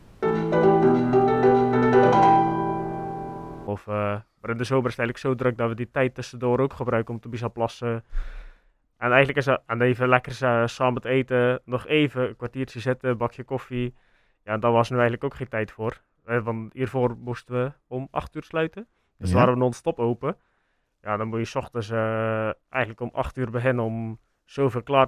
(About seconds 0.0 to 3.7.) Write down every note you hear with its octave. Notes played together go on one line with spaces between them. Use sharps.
A2 E3 A4
A2 E3 B4 D5
G4
B2 G4
B2 G4
A4
B2 G4 B4
B2 A4
A4
G4 B4
A2 E3 B4 D5
G5 B5
G5 B5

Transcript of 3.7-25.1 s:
Of, eh, maar in de zomer is het eigenlijk zo druk dat we die tijd tussendoor ook gebruiken om te bisa plassen. En eigenlijk is dat, en even lekker eh, samen met eten, nog even een kwartiertje zitten, een bakje koffie. Ja, daar was nu eigenlijk ook geen tijd voor. Want hiervoor moesten we om acht uur sluiten. Dus Ja. waren we non-stop open. Ja, dan moet je 's ochtends eh, eigenlijk om 8 uur beginnen om zoveel klaar